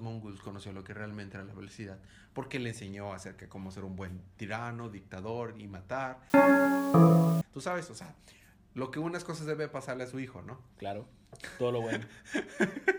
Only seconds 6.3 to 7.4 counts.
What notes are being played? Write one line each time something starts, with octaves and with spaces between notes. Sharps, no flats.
C#4
E3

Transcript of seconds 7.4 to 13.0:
Tú sabes, o sea, lo que unas cosas debe pasarle a su hijo, ¿no? Claro. Todo lo bueno.